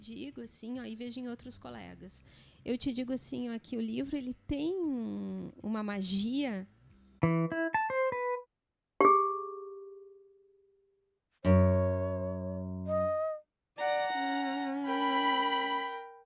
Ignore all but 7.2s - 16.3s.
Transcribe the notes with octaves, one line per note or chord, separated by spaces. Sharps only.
E3
E4
A5
C5
B4
G4 G#4
F#2 C#5
D#5
D5 F#5 A#5
C#4
A#4 G5 B5